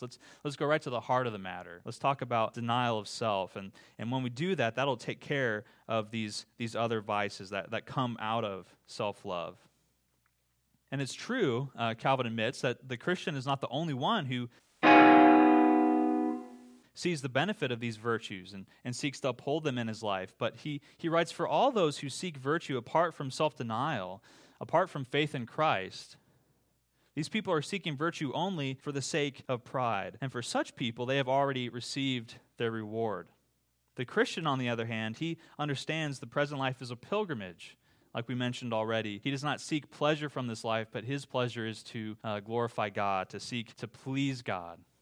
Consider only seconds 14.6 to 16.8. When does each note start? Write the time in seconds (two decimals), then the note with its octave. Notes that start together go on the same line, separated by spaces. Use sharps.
14.83 B3 D#4 F4 G4 C#5 G#5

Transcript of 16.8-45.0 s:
sees the benefit of these virtues and, and seeks to uphold them in his life. But he, he writes, For all those who seek virtue apart from self denial, apart from faith in Christ, these people are seeking virtue only for the sake of pride. And for such people, they have already received their reward. The Christian, on the other hand, he understands the present life is a pilgrimage like we mentioned already. He does not seek pleasure from this life, but his pleasure is to uh, glorify God, to seek to please God.